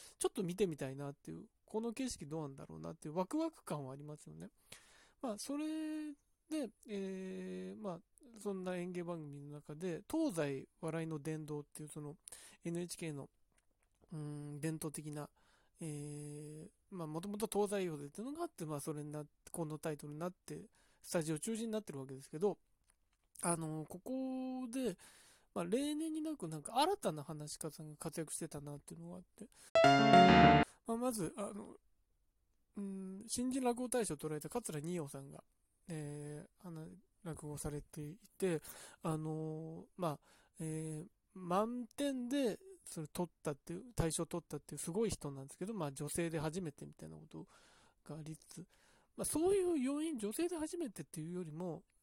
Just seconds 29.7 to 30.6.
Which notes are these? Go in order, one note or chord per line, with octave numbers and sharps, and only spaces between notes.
E5
C#3 F5
A3
F#3 F5
D#2
D3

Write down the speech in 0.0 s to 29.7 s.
ちょっと見てみたいなっていう、この景色どうなんだろうなっていうワクワク感はありますよね。まあ、それで、えー、まあ、そんな演芸番組の中で、東西笑いの殿堂っていうその NHK の、うん、伝統的な、えー、まあ、もともと東西洋でっていうのがあって、まあ、それになって、このタイトルになって、スタジオ中心になってるわけですけど、あの、ここで、まあ、例年になくなんか新たな話し方が活躍してたなっていうのがあって、